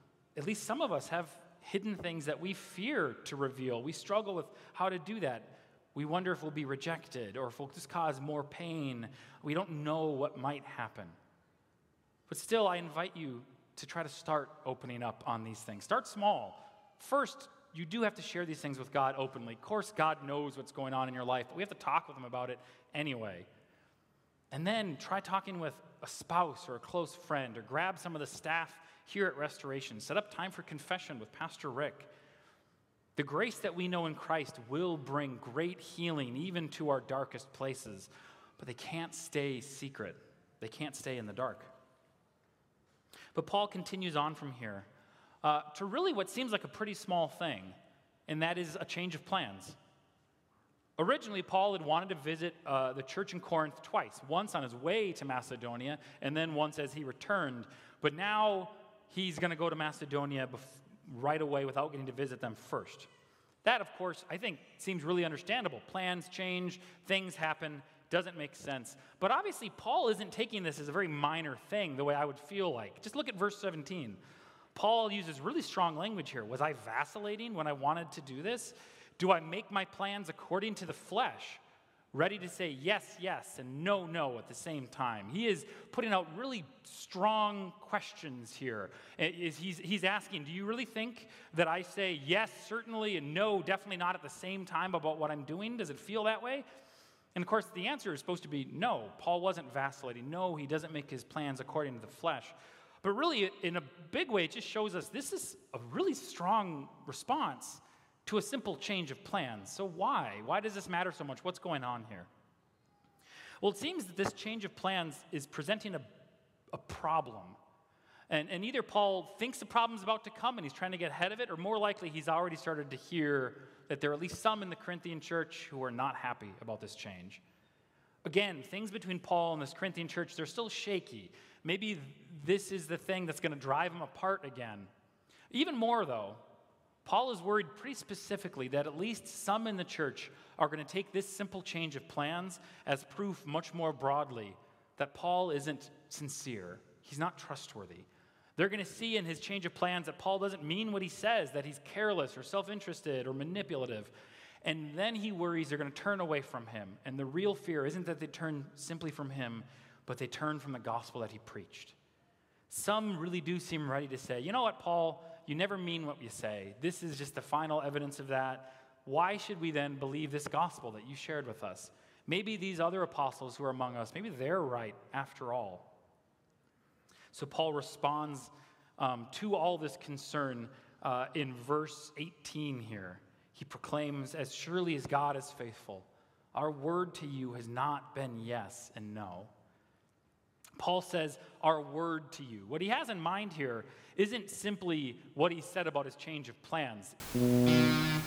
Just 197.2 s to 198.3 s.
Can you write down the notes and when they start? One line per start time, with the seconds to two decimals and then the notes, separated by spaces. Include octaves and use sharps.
197.35 B2
197.68 D#3